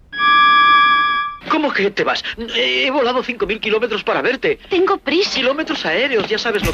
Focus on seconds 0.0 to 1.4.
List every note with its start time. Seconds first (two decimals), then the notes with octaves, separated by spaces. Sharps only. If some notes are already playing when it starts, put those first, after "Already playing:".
0.16 D6 G#6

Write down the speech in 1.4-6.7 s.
¿Cómo que te vas? He volado 5.000 kilómetros para verte. Tengo prisa. Kilómetros aéreos, ya sabes lo